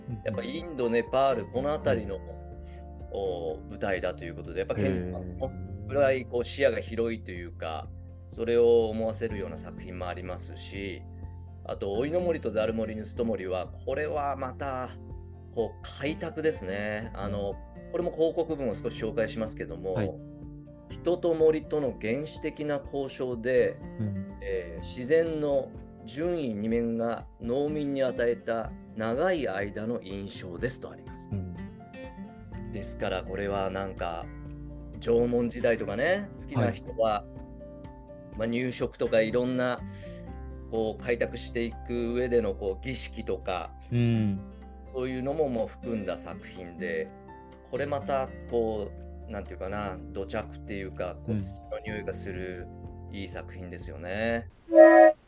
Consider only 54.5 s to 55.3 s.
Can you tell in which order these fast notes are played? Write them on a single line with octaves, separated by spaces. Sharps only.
E4 C#5 D#5 F#5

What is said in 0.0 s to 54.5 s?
やっぱインド、ネパールこの辺りの、お舞台だということでやっぱケンジさんはそのぐらいこう視野が広いというかそれを思わせるような作品もありますしあと「おいの森とザル森盗人森」はこれはまたこう開拓ですね。あのこれも広告文を少し紹介しますけども、はい人と森との原始的な交渉で、うん。えー自然の順位二面が農民に与えた長い間の印象ですとあります。うん。ですからこれはなんか縄文時代とかね好きな人は、まあ、入植とかいろんなこう開拓していく上でのこう儀式とかうん。そういうのももう含んだ作品でこれまたこうなんていうかな土着っていうかこううん土の匂いがするいい作品ですよね。